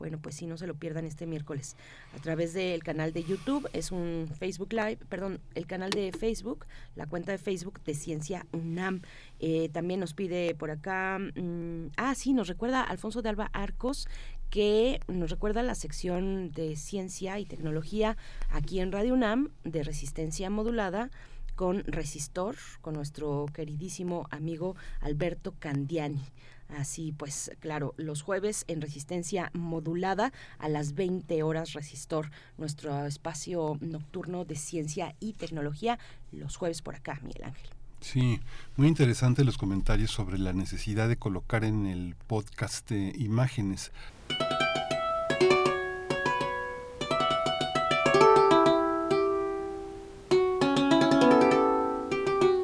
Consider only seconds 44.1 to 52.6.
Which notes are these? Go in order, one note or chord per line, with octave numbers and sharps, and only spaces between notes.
F#5
E5
F#5
G5
F#5
E5
C#5
F#4
D5
C#5
C#5
B4
C#5
D5
E5
F#5
F#5
F#5
F#5
E5
D5
C#5
G4
A4
G4
E4
E4
G4
F#4
C#4
C#4
E4
C#4
C#4
B3
A4
G4
A4
G4
G4
F#4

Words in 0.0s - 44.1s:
Bueno, pues si no se lo pierdan este miércoles a través del canal de YouTube. Es un Facebook Live, perdón, el canal de Facebook, la cuenta de Facebook de Ciencia UNAM. Eh, también nos pide por acá, mm, ah, sí, nos recuerda Alfonso de Alba Arcos que nos recuerda la sección de ciencia y tecnología aquí en Radio UNAM de resistencia modulada con Resistor, con nuestro queridísimo amigo Alberto Candiani. Así pues, claro, los jueves en resistencia modulada a las 20 horas Resistor, nuestro espacio nocturno de ciencia y tecnología, los jueves por acá, Miguel Ángel. Sí, muy interesante los comentarios sobre la necesidad de colocar en el podcast eh, imágenes.